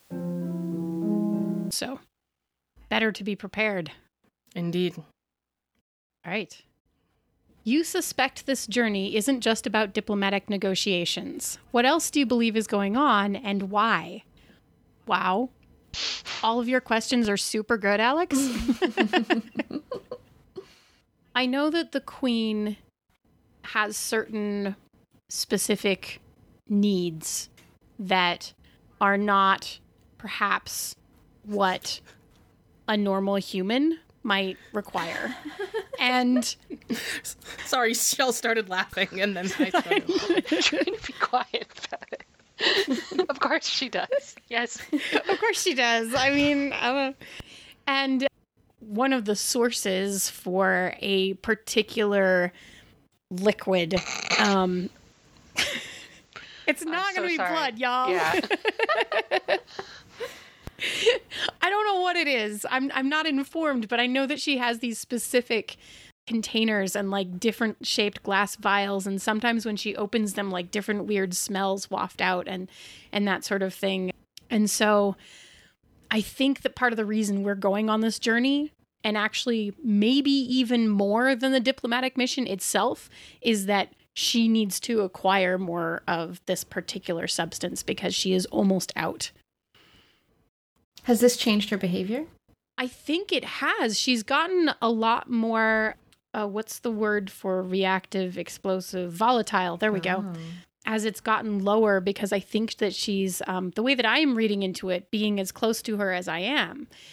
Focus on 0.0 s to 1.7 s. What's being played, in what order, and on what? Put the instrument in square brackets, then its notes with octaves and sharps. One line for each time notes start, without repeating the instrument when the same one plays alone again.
[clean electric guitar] F3 [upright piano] C4
[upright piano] E4
E3
G#3
[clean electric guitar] F3 [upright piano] G3